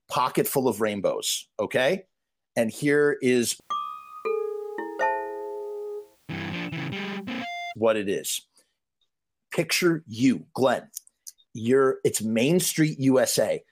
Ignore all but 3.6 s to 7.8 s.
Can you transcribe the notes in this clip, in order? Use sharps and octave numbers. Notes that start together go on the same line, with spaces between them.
D6 D#6
G#4 A4
E4
C5 E5 A5
G2 E3
F3 D4
C#3 E3
G3 G#3
A#3 C4
F5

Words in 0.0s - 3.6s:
"Pocket Full of Rainbows." Okay, and here is